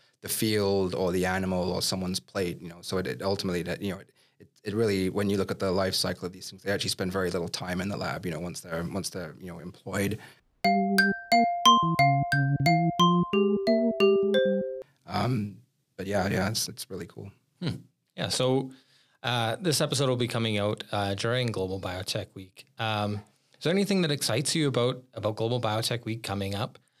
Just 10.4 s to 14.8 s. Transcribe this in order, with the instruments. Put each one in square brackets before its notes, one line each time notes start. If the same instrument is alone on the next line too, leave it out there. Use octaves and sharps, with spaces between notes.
[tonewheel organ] G3 [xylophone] F5
[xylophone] G6
[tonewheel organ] A#3 [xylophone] F5
[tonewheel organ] A#3 [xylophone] C6
[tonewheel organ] E3
[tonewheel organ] C#3 [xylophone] F5
[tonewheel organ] C#3 [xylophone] G6
[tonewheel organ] C#3
[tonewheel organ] E3 [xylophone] F5
[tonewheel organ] F3 [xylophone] C6
[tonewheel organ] G#3 [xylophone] G4
[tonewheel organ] A#3 [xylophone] E5
[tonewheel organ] G#3 [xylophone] G4
[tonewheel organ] G#3
[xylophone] C5
[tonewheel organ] G3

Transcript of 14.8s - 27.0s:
Um, but yeah, yeah, it's it's really cool. Hmm. Yeah. So uh, this episode will be coming out uh, during Global Biotech Week. Um, is there anything that excites you about about Global Biotech Week coming up